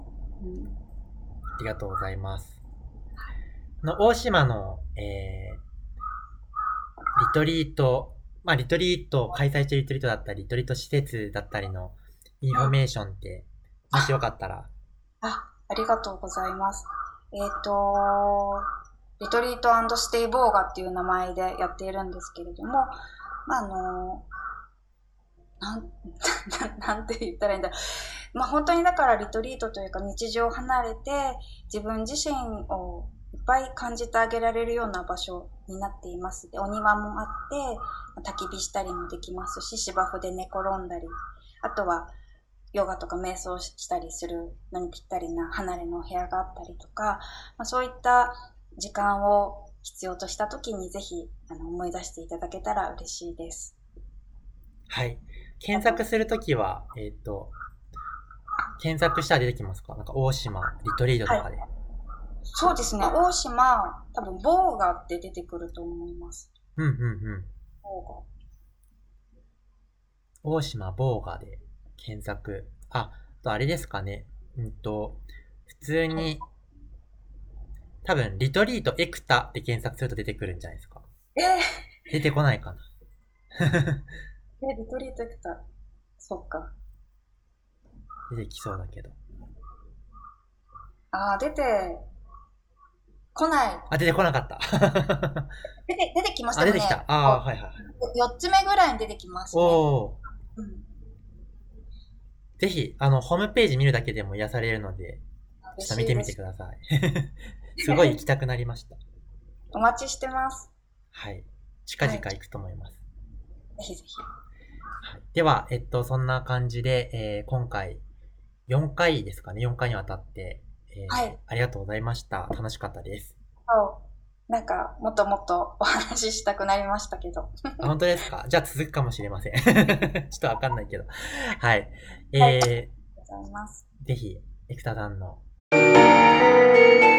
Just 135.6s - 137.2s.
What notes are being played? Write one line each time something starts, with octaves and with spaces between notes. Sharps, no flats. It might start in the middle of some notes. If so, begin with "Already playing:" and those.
B2 D#3 D4 D7
F#1 D#2 A#5
B3 B6
A#4 C#7
A#2 A5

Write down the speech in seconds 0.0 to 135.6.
うんありがとうございます。あの、大島の、えー、リトリート、まあ、リトリート、開催してるリトリートだったり、リトリート施設だったりのインフォメーションって、もしよかったら、あ、ありがとうございます。えっ、と、リトリートステイボーガっていう名前でやっているんですけれども、まあ、あの、なん、なんて言ったらいいんだ。まあ、本当にだからリトリートというか日常を離れて自分自身をいっぱい感じてあげられるような場所になっています。で、お庭もあって、焚き火したりもできますし、芝生で寝転んだり、あとはヨガとか瞑想したりするのにぴったりな離れのお部屋があったりとか、まあ、そういった時間を必要とした時にぜひあの思い出していただけたら嬉しいです。はい。検索するときは、えっ、と、検索したら出てきますか？なんか、大島、リトリートとかで。そうですね、大島、多分ボーガって出てくると思います。うんうんうん。ボ大島ボーガで検索。あ、あとあれですかね。うんと、普通に、多分、リトリートエクタで検索すると出てくるんじゃないですか？ーガ。え出てこないかな。ー、え、リトリート来た。そっか。出てきそうだけど。あー、出て、来ない。あ、出てこなかった。出て、出てきましたあ、ね。出てきた。あーはいはい。4つ目ぐらいに出てきますね。おー。うんぜひ、あの、ホームページ見るだけでも癒されるので、ちょっと見てみてください。すごい行きたくなりました。お待ちしてます。はい。近々行くと思います。はい、ぜひぜひ。はい、では、えっと、そんな感じで、えー、今回、4回ですかね、4回にわたって、えー、はい、ありがとうございました。楽しかったです。なんか、もっともっとお話ししたくなりましたけど。あ本当ですか？じゃあ続くかもしれません。ちょっとわかんないけど。はい。えー、はい、ありがとうございます。ぜひ、エクタさんの